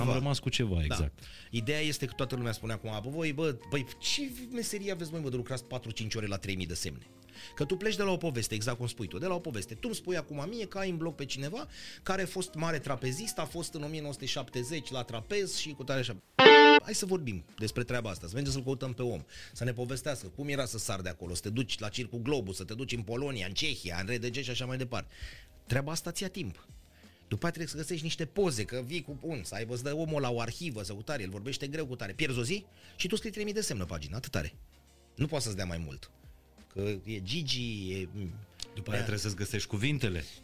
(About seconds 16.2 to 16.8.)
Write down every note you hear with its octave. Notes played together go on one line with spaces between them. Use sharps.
C4
D4 A4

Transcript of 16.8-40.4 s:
Hai să vorbim despre treaba asta, să mergem să-l căutăm pe om, să ne povestească cum era să sar de acolo, să te duci la Circul Globus, să te duci în Polonia, în Cehia, în RDG și așa mai departe. Treaba asta ți-a timp. După aceea trebuie să găsești niște poze, că vii cu un, să aibă, să dă omul la o arhivă, să cu tare, el vorbește greu cu tare. Pierzi o zi și tu scrii 3000 de semnă pagina, atât tare. Nu poate să-ți dea mai mult. Că e Gigi, e... După aia trebuie să-ți găsești cuvintele.